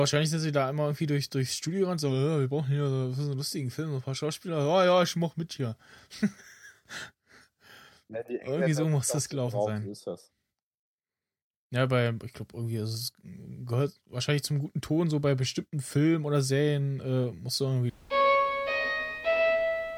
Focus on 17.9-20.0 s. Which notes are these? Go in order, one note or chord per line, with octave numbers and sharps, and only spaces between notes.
C#5
D#5
E5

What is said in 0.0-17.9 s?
wahrscheinlich sind sie da immer irgendwie durch, durchs Studio und so, ja, wir brauchen hier so, so einen lustigen Film, ein paar Schauspieler. Ja, ja, ich mach mit hier. Ja, irgendwie so muss das gelaufen sein. Ist das. Ja, bei, ich glaube, irgendwie, also es gehört wahrscheinlich zum guten Ton, so bei bestimmten Filmen oder Serien äh, musst du irgendwie